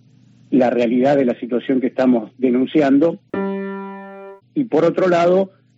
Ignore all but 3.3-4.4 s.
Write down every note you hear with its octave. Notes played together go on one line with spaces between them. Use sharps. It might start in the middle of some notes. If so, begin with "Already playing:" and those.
G3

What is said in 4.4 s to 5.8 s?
Y por otro lado,